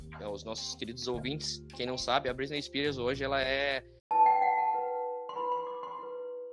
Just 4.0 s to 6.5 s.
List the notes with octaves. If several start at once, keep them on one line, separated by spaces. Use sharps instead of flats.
E4 B4 A5
G5
F#5
A5
E4 B4
C6
E4 B4 B5
C6
D6
C6
E4 B4